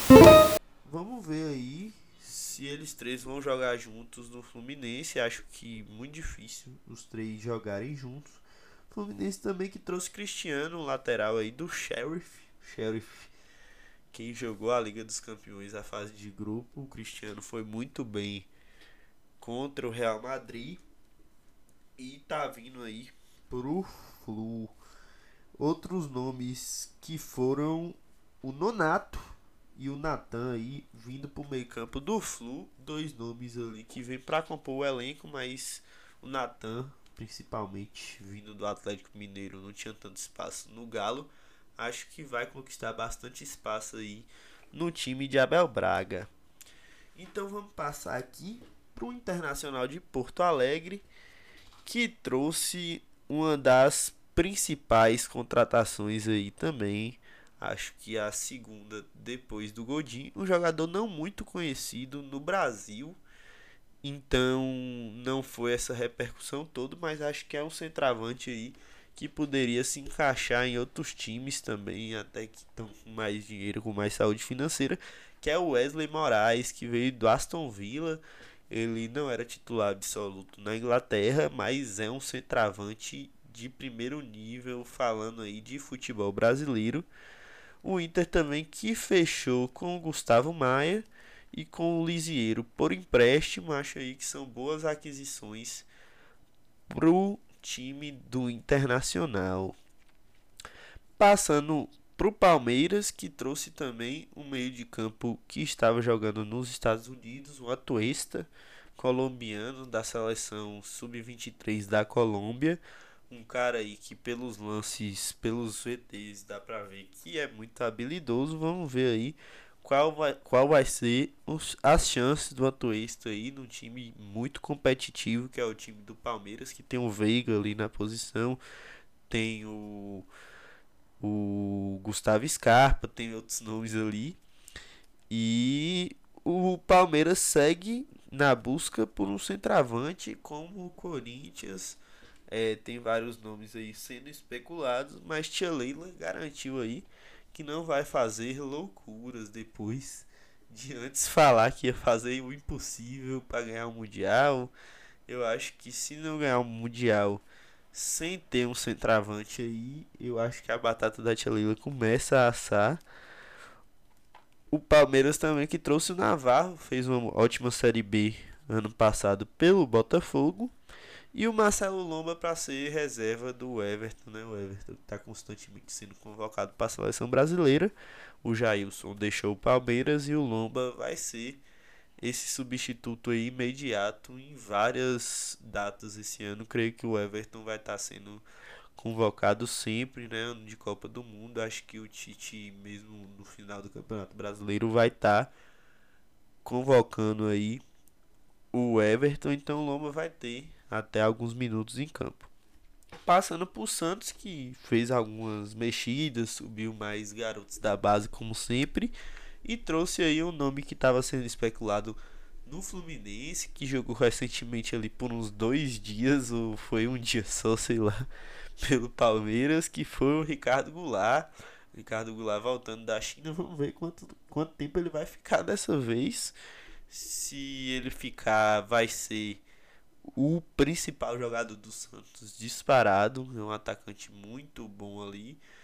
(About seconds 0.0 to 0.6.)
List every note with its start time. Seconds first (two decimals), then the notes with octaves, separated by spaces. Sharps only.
0.10 C4
0.16 A4
0.21 E4
0.26 D#5